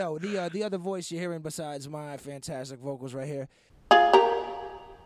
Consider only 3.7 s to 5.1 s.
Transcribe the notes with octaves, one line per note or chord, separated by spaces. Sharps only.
F4 G#4
G4 A#4